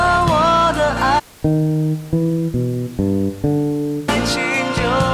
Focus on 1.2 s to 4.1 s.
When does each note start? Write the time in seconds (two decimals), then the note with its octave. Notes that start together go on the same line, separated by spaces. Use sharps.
1.44 D#3
2.13 E3
2.54 B2
2.99 G2
3.44 D3